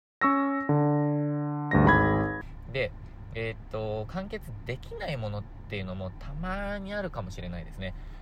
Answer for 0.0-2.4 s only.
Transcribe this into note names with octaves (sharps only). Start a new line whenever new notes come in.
C#4 C#6 E6 A#6
D3
D2 G2 A#6
G#1 G#4 B5 G#6